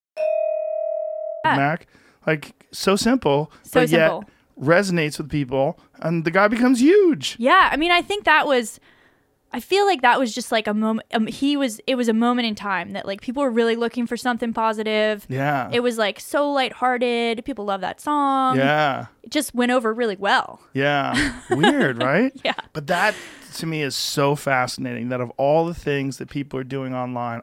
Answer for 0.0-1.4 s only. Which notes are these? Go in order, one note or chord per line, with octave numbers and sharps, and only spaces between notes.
D#5 E5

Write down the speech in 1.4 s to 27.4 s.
Yeah. Mac. Like so simple, So but simple. yet resonates with people, and the guy becomes huge. Yeah, I mean, I think that was. I feel like that was just like a moment. Um, he was. It was a moment in time that like people were really looking for something positive. Yeah, It was like so lighthearted. People love that song. yeah. It just went over really well. Yeah. Weird, right? Yeah. But that to me is so fascinating that of all the things that people are doing online